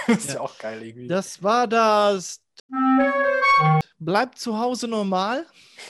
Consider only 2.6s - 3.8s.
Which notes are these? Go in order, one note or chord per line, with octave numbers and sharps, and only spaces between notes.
C4
C#5
C5
C#6
D#3